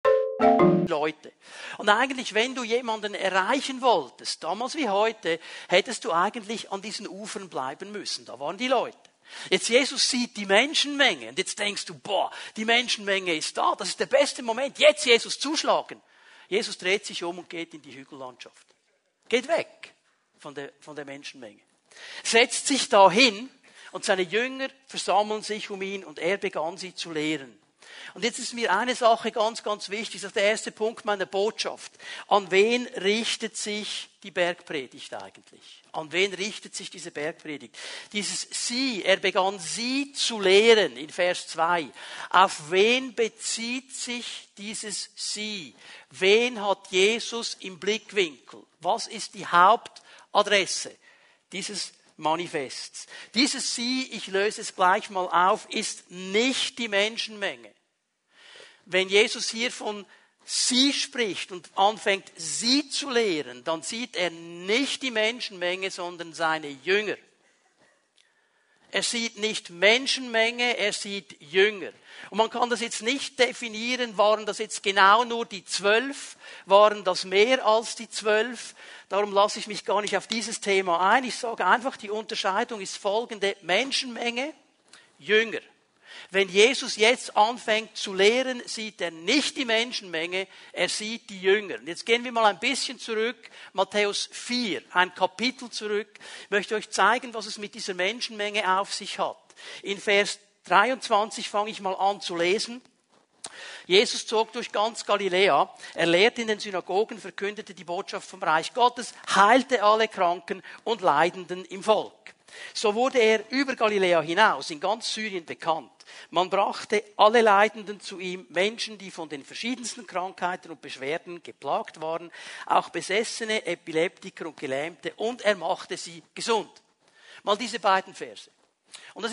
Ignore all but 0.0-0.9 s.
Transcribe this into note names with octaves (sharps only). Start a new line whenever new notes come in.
A4 C5 C#5 C6
A#3 C4 A4 D#5 F5 G5
E3 F#3 G3 D#4 F4